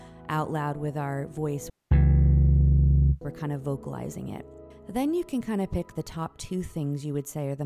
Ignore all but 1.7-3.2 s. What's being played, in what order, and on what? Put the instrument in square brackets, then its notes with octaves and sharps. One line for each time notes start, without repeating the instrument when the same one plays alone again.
[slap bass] C#2 E3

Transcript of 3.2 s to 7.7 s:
We're kind of vocalizing it. Then you can kind of pick the top two things you would say are the